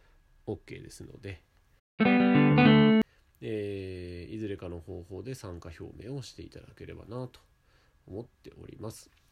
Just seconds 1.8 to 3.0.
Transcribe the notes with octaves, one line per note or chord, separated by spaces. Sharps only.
A3
G3 B3
G3
D3
D2
B3
D3 A3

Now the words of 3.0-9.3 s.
えー、いずれかの方法で参加表明をしていただければなと思っております。